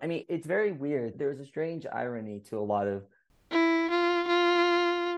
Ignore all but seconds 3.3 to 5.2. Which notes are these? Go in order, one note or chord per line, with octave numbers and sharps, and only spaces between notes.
E4
F4
F4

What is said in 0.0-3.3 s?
I mean, it's very weird. There's a strange irony to a lot of